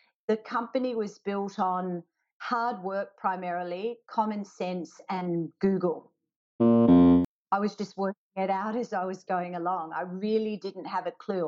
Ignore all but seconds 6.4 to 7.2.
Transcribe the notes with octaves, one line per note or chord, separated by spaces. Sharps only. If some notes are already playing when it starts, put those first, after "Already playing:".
A#2
F2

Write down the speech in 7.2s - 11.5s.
I was just working it out as I was going along. I really didn't have a clue.